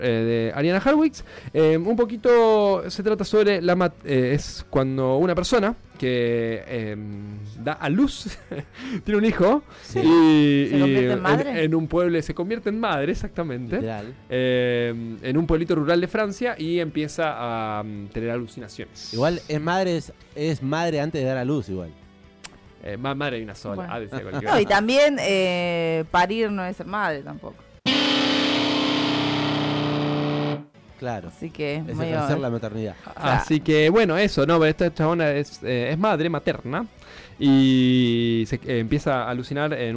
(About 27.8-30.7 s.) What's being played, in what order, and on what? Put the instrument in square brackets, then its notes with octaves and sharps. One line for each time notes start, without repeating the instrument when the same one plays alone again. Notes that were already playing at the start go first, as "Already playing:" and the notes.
[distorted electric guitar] D3 C4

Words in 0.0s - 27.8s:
eh, de Ariana Harwitz. Eh, un poquito se trata sobre la mat- es cuando una persona que eh, da a luz tiene un hijo Sí. y, ¿Se y convierte en madre? en un pueblo se convierte en madre exactamente eh, en un pueblito rural de Francia y empieza a mm, tener alucinaciones. Igual es madre, es, es madre antes de dar a luz igual. Eh, ma- madre hay una sola. Bueno. Ah, decía cualquiera. No, y también eh, parir no es ser madre tampoco.